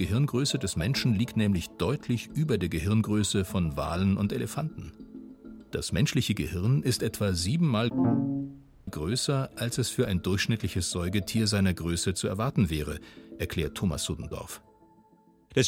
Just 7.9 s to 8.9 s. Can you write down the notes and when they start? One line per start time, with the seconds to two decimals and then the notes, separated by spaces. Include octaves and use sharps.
7.91 C3
7.98 F3
8.04 A#2
8.11 C#3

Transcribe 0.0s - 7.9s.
Gehirngröße des Menschen liegt nämlich deutlich über der Gehirngröße von Walen und Elefanten. Das menschliche Gehirn ist etwa siebenmal